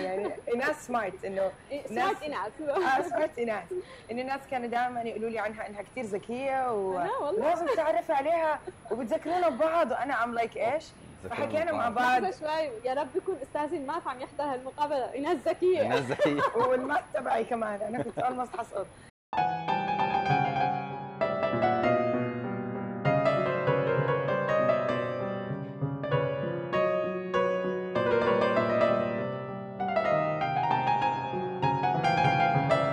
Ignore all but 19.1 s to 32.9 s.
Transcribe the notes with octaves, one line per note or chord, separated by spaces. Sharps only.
A5
E3 F#5 G#5
G3 G5 A5
G#5
G3 G5 A5
G#5
G5 A5
G5
C#3 F#5 G#5
F5 G5
G5
G3 F#5 G#5
G3
G3 D5 E5
D5 E5
A#2
E5 F#5
B2 D#5 F5
B2
G3
G3
C#3 D#5 F5
D5 E5
F#3
C5 D5
C#3 B4 C#5
A#4 C5
C#3
B4 C#5
G3 C5 D5
C#5 D#5
B2
D5 E5
B2 C5 D5
G3
C#3
C#3
D5
C#3 B4 C#5
F3
F#3 C#5 D#5
F#3
F#3 B4 C#5
F#3
A#2 C5 D5
B4
A#4 C5
D5
G3 B4 C#5
C5 D5
A#2 E5
D#5
D5 E5
G3
C3
G3
G3 F#5
F5
E5
D#5 F5
D#3
C3 F5 G5
F#5 G#5
A#5
C3 G5 A5
G#5 A#5
C3 G#5 A#5
F#3
C#3 G#5 A#5
F#5 G#5
E3
F5 G5
G#5
C#3 F5 G5
F5 G5
C#3
D5 E5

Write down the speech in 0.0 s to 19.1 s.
يعني إيناس smart إنه سمعت إيناس آه سمعت إيناس. إنه الناس كانوا دائما يقولوا لي عنها انها كثير ذكية لا والله. ولازم تعرف عليها. وبتذكرونا ببعض وأنا عم like إيش؟ فحكينا مع بعض. لحظة شوي يا رب يكون أستاذي ال math عم يحضر هالمقابلة ايناس ذكية. إيناس ذكية. وال math تبعي كمان أنا كنت almost حسقط